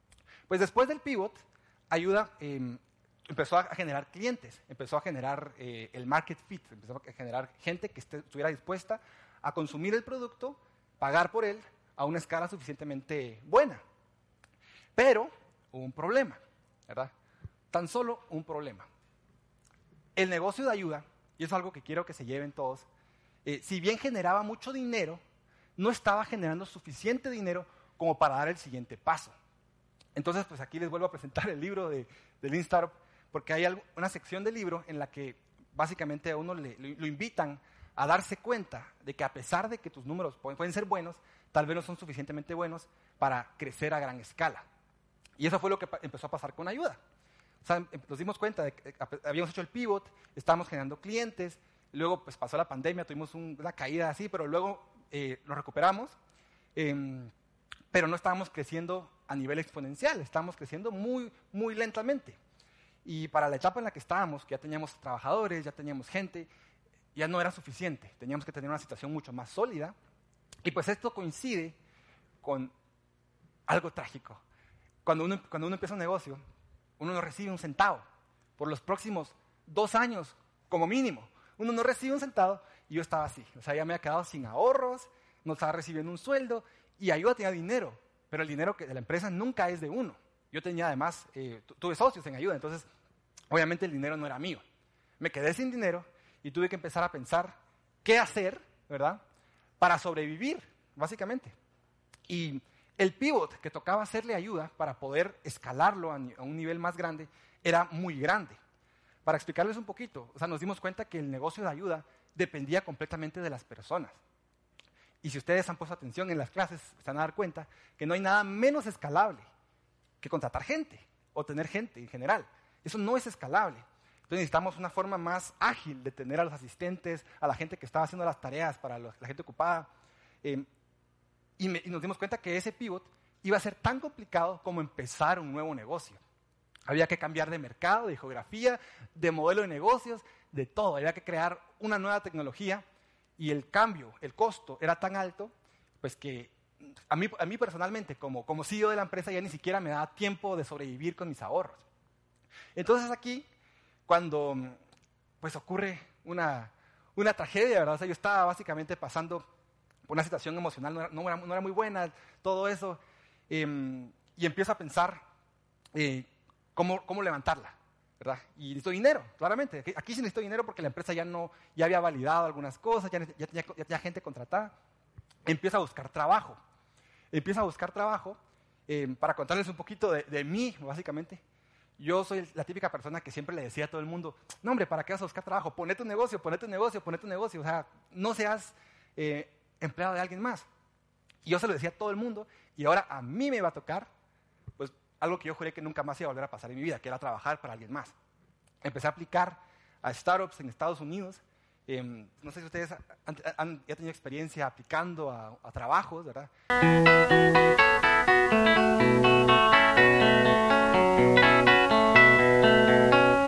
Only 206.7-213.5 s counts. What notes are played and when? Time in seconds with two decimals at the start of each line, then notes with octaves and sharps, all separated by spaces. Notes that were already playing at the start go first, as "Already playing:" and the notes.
Already playing: B3
206.82 E3
207.06 B3 B4 E5
207.30 E3 F#4
207.55 B3 F#4 B4
207.79 B3 A4 C#5
208.03 B3 E4 A4
208.28 B3 F#4
208.52 A3
208.66 E4
208.76 A3 F#4
209.00 B2 E4
209.24 A3 F#4
209.48 A3 F#4
209.72 C#4 E4 A4
209.97 B2 F#4 B4
210.21 A3
210.45 A3
210.70 C#4
210.94 F#3
211.18 B2
211.37 B4
211.42 C#4 E4 A4
211.67 C#4 F#4 B4
211.91 A3
212.15 B2 B4 E5
212.39 B2
212.64 A3
212.88 B2
213.12 C#4